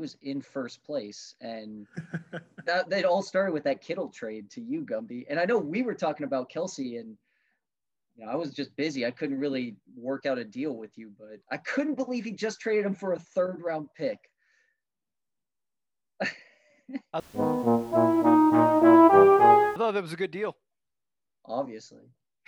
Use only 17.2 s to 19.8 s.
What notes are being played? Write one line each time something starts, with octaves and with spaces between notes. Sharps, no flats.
G#2 D#3 B3
A#2
A#2 E4
A#2 D#4
A#2 D#4
A#2 E4
G2 E3 G4
A#2 G#4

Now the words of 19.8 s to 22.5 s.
thought that was a good deal. Obviously.